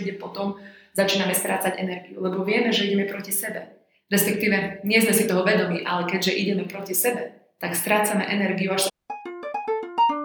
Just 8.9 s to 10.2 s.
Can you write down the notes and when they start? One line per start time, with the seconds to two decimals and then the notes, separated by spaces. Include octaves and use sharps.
9.10 G#5
9.25 F4
9.43 D5
9.54 G#5
9.68 A4
9.83 F4
9.98 A#5
10.09 D4